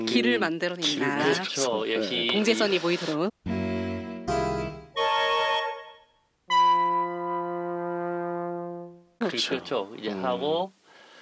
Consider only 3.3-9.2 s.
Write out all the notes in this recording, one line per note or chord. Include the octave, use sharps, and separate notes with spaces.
F#2 F#3 A#3 E4
C2 D#3 E4 F4 G4 G#4
A#4 C#5 D#5 A5 C#6
F3 B5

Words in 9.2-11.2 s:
그, 그렇죠. 이제 음. 하고